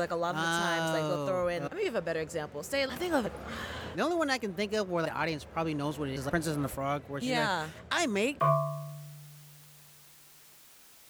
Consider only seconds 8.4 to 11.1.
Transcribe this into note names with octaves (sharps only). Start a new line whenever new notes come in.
D3 E5 C#6 D6